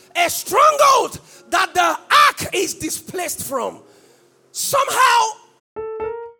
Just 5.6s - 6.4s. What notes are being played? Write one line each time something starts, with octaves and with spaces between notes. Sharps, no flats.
A4
A4
A#4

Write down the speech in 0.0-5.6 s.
a stronghold that the ark is displaced from. Somehow,